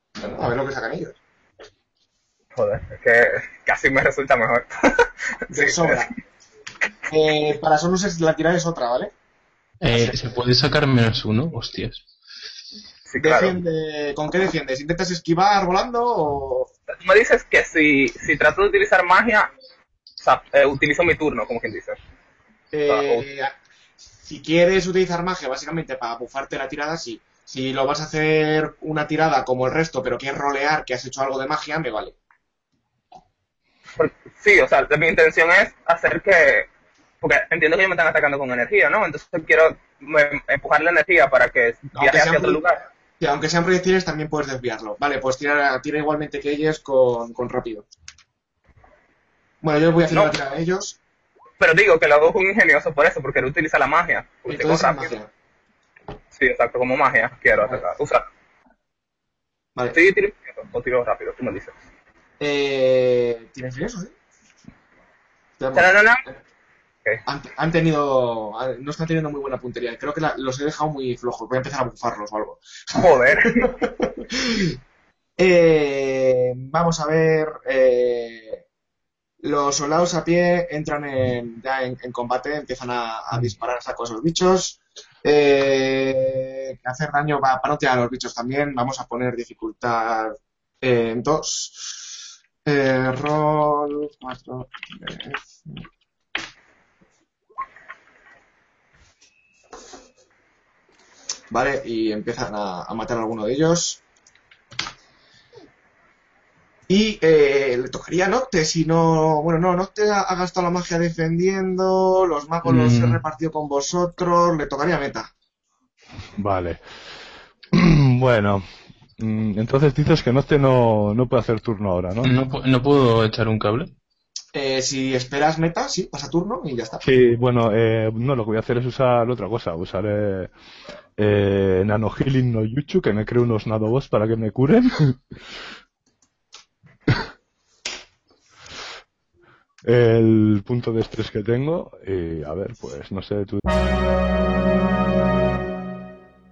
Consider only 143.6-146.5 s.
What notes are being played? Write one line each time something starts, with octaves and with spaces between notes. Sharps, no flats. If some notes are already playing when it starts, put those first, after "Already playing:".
C2 F#3 D#5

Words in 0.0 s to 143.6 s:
bueno, a ver lo que sacan ellos. Joder, es que casi me resulta mejor. De sobra. Eh, para Sonus la tirada es otra, ¿vale? Eh, ¿Se puede sacar menos uno? Hostias. Sí, claro. Defiende, ¿Con qué defiendes? ¿Intentas esquivar volando o...? Tú me dices que si, si trato de utilizar magia, o sea, eh, utilizo mi turno, como quien dice. Eh, si quieres utilizar magia básicamente para bufarte la tirada, sí. Si lo vas a hacer una tirada como el resto, pero quieres rolear que has hecho algo de magia, me vale. Sí, o sea, mi intención es hacer que... Porque entiendo que ellos me están atacando con energía, ¿no? Entonces quiero me- empujar la energía para que viaje hacia otro lugar. Y aunque sean proyectiles, también puedes desviarlo. Vale, pues tira, tira igualmente que ellos con, con rápido. Bueno, yo voy a hacer No. una tirada de ellos. Pero digo que lo hago un ingenioso por eso, porque él utiliza la magia. Es rápido. magia. Sí, exacto, como magia quiero hacer, usar. Vale. Sí, tiro o tiro rápido, tú me dices. Eh, ¿Tienes eso, sí? No, no, no. Han, han tenido. No están teniendo muy buena puntería. Creo que la- los he dejado muy flojos. Voy a empezar a bufarlos o algo. Joder. Eh, vamos a ver. eh, los soldados a pie entran en- ya en, en combate, empiezan a, a disparar a saco a esos bichos. Eh, hacer daño va para no tirar a los bichos también. Vamos a poner dificultad en 2. Eh, roll 4. Vale, y empiezan a, a matar a alguno de ellos. Y eh, le tocaría a Nocte, si no. Bueno, no, Nocte ha, ha gastado la magia defendiendo, los magos los he Mm. repartido con vosotros, le tocaría a Meta. Vale. bueno. Mm, Entonces dices que no, no puede hacer turno ahora, ¿no? ¿No, pu- no puedo echar un cable? Eh, si esperas Meta, sí, pasa turno y ya está. Sí, bueno, eh, no, lo que voy a hacer es usar otra cosa. Usaré eh, Nano Healing no Yuchu, que me creo unos Nadobots para que me curen. El punto de estrés que tengo, y a ver, pues no sé, tú